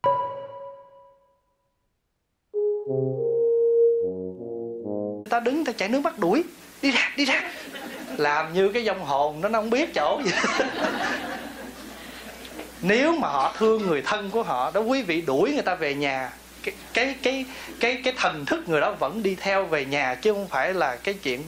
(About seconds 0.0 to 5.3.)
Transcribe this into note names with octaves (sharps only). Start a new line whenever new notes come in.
C#5 B5
G#4
C3
A#4
F#2
A#2
G#2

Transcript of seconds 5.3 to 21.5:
ta đứng ta chảy nước mắt đuổi. Đi ra đi ra. Làm như cái dông hồn nó nó không biết chỗ gì. Nếu mà họ thương người thân của họ, đó, quý vị đuổi người ta về nhà. Cái cái cái cái cái thần thức người đó vẫn đi theo về nhà, chứ không phải là cái chuyện